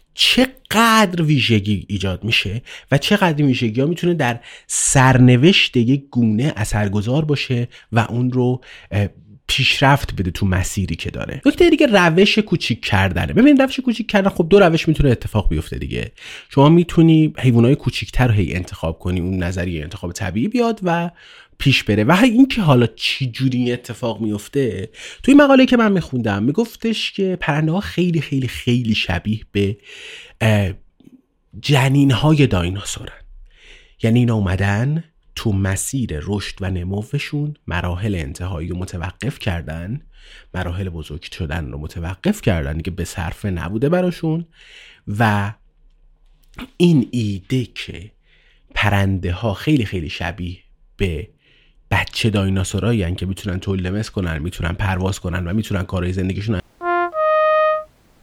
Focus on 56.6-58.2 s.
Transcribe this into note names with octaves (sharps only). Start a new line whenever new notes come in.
F4
D#5